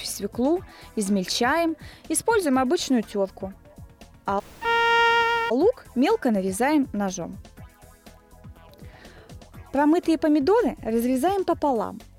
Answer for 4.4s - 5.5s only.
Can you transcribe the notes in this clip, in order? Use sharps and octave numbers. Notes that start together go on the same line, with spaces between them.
A#4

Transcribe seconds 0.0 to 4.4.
и свеклу, измельчаем, используем обычную терку. А